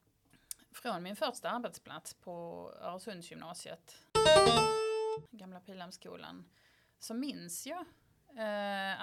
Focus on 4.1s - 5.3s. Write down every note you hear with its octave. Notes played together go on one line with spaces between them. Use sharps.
A4
D#4
G4
A#3
A4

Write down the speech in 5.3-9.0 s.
gamla Pilhamnsskolan, så minns jag uh,